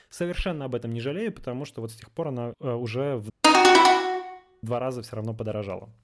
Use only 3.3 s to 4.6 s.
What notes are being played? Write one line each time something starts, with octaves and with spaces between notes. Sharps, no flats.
D#4
F#4
F#4
E4
F#4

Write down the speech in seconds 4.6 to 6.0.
два раза все равно подорожала.